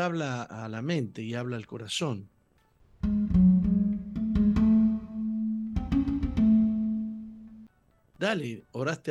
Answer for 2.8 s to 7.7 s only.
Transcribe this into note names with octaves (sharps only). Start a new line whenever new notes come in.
G#3
G#3
F#3
G#3
A3
G#3
A3
C4
C#4
C#4
C4
A3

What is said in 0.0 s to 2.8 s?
habla a la mente y habla al corazón.